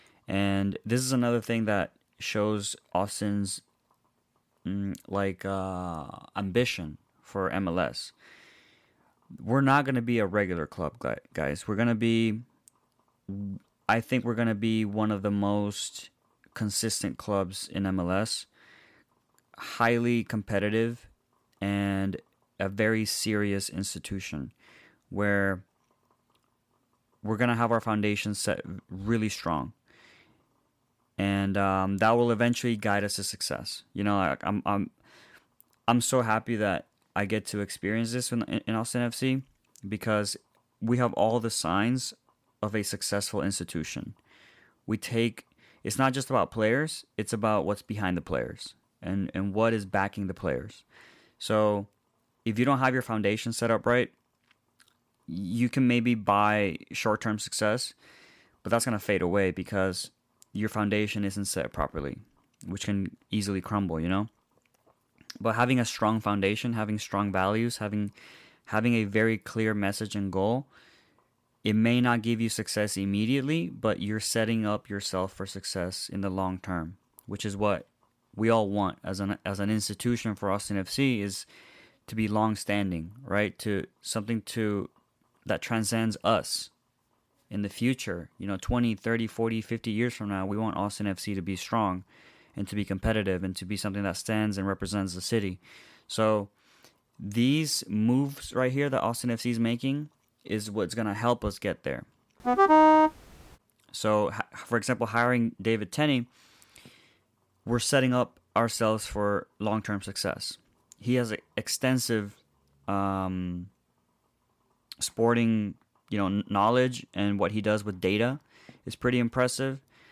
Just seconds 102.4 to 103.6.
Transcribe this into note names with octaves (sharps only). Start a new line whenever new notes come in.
B3
G4
D#4